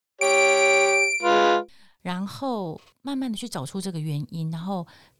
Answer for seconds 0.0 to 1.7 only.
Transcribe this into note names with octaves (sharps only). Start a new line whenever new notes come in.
G4 C#5 D7
G#3 F4 B4